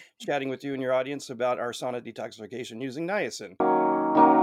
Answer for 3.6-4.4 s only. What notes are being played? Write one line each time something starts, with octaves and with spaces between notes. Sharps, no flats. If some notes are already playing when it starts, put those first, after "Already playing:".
Already playing: D#3 F#3 A#3 C#4
D#3 F#3 A#3 C#4